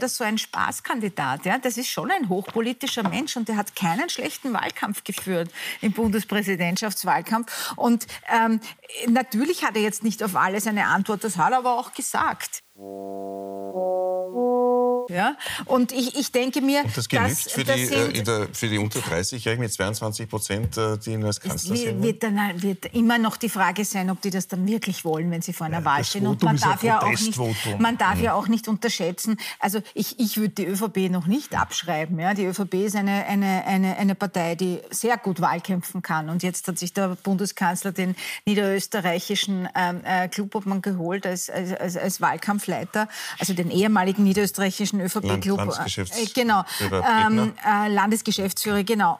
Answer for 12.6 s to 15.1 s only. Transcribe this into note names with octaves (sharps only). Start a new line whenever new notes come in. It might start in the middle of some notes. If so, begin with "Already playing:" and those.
G2
F#3
B3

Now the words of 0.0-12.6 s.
das so ein Spaßkandidat. Ja? Das ist schon ein hochpolitischer Mensch und der hat keinen schlechten Wahlkampf geführt im Bundespräsidentschaftswahlkampf. Und ähm, natürlich hat er jetzt nicht auf alles eine Antwort, das hat er aber auch gesagt.